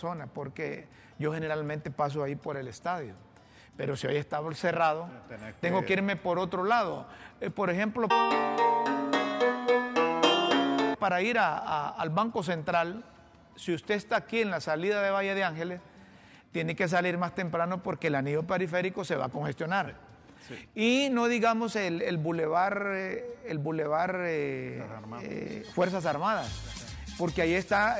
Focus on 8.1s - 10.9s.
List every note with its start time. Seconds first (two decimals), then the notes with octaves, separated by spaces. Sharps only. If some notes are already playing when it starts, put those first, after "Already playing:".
Already playing: A#3 G4
8.31 D3
8.58 A#3
8.86 C#3
9.13 G#3 F#4
9.40 B3
9.68 B3
9.96 E3
10.23 G3 F4
10.51 C#3
10.78 A3